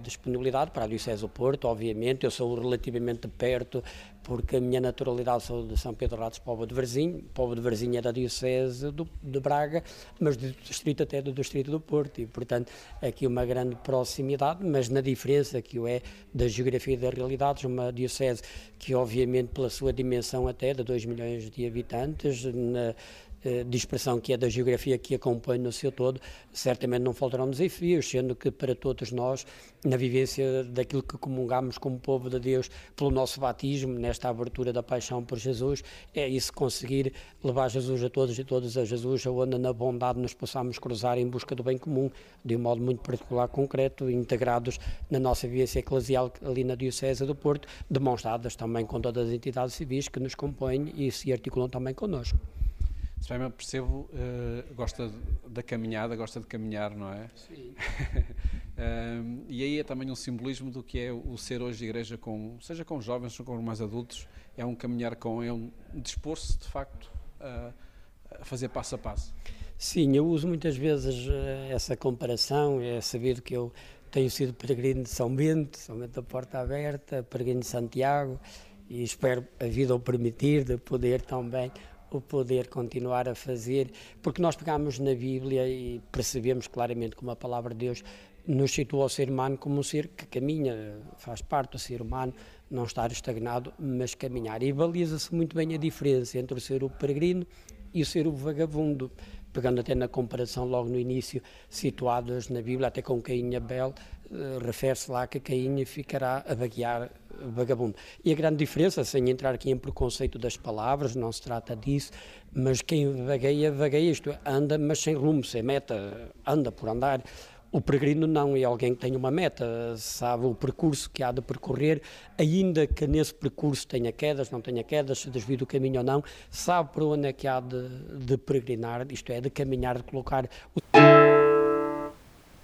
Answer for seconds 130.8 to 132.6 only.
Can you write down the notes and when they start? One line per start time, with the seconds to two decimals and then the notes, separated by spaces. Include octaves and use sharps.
130.94 D3 E4 A4 G#5